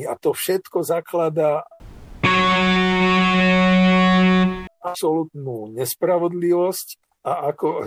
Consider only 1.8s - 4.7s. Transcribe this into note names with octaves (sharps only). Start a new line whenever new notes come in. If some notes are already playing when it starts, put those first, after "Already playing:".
F#3 C#5